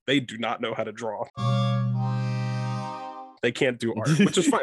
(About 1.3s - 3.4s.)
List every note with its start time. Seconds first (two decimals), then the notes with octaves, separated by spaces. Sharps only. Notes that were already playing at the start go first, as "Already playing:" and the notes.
1.37 B2 G3 C#5 F5 D6
1.94 C4 D#4 G4